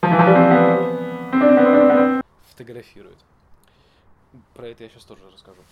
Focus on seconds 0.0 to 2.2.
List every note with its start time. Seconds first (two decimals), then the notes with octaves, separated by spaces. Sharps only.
0.03 F3
0.11 E3
0.19 F3
0.27 G3
0.35 C4
0.51 B3
1.32 C4
1.41 D4
1.49 C4
1.57 B3
1.65 C4
1.73 D4
1.81 C4
1.90 B3
1.97 C4